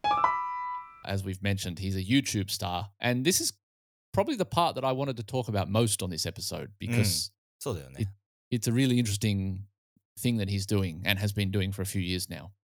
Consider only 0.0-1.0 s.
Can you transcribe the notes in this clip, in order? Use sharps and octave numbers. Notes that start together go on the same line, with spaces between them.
G#5
D6
E6
B5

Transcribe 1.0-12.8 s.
As we've mentioned, he's a YouTube star. And this is probably the part that I wanted to talk about most on this episode because mm, it, it's a really interesting thing that he's doing and has been doing for a few years now.